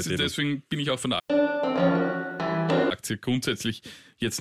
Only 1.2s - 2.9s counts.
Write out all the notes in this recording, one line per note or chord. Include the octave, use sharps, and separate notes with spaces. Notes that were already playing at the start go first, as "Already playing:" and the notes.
D4
C4
D#3 F3 C#4
F#4
E3 G3 G#5
B3 C4 D4 F4 F#4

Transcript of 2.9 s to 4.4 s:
Aktie grundsätzlich jetzt